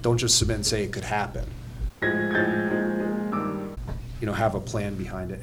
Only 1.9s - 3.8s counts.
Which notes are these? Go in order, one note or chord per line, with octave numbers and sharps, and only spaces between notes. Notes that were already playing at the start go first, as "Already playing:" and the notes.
A2 F3 G#3 G#6 A#6
G#6
A2 F3 G#3 G6 A6
A#2 F3 G#3
A#2 F3 G#3
G2 D#3 G3 D6 E6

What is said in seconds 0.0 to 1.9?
Don't just submit and say it could happen.